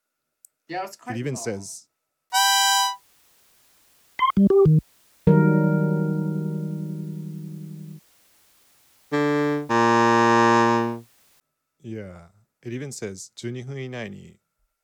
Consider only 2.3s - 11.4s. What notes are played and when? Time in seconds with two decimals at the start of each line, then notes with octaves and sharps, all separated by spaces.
2.34 G5 B5
4.19 C6
4.37 G3
4.50 G4
4.66 D#3
5.27 D#3 F#3 G3 A#4
9.12 D3
9.70 A#2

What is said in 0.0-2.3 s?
yeah, it's It quite even long. says